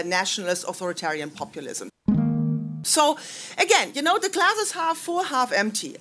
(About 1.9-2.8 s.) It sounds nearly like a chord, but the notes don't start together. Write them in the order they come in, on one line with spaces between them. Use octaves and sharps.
G#3 B3 D#3 A#3